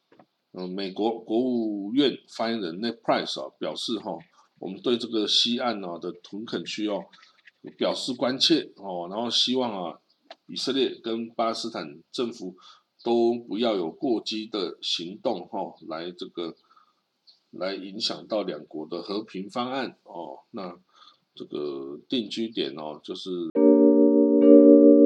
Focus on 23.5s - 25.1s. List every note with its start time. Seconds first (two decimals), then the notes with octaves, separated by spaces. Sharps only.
23.55 A#3 D4 G4 A#4 C#5
24.41 A#3 D4 G4 A#4 C#5